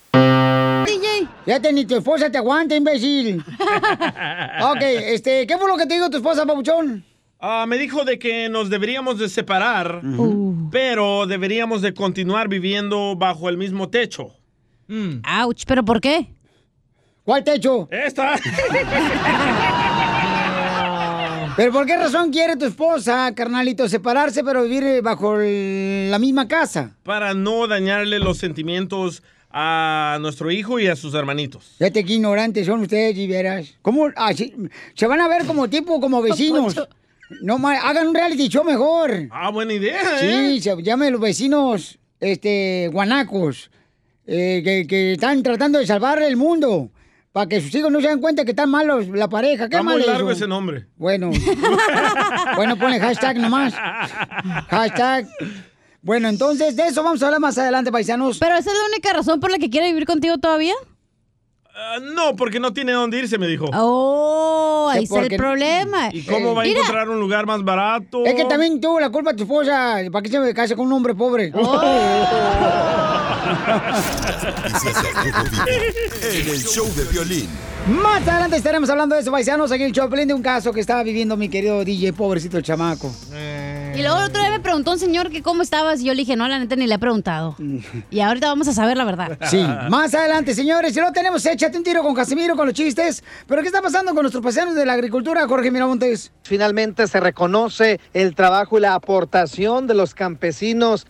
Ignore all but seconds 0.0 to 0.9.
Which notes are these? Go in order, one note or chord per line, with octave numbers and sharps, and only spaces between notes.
C3